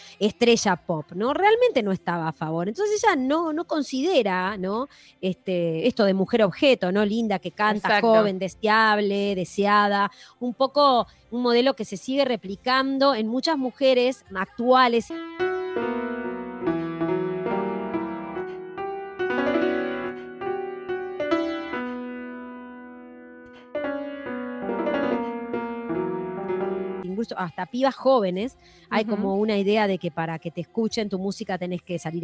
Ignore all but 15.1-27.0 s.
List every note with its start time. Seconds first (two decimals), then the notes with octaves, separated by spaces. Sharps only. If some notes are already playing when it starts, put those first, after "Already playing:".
Already playing: E4
15.40 F#4
15.76 A#3
15.82 B3
16.24 F#3
16.61 F#3
16.67 E3
17.01 E3
17.08 F#3
17.46 A#3
17.51 G3
17.94 E4
18.35 F#4
18.78 G4
19.19 F#4
19.30 B3
19.38 C#4
19.46 D4
19.54 E4
19.61 F#4
20.04 F#4
20.41 G4
20.46 F#4
20.89 F#4
21.20 D4
21.31 E4
21.73 B3
23.75 D4
23.84 C#4
24.26 B3
24.62 G3
24.69 A#3
24.79 E4
24.86 D4
24.94 C#4
25.03 B3
25.11 A#3
25.53 A#3
25.89 E3
25.95 F#3
26.37 G3
26.48 F#3
26.61 G3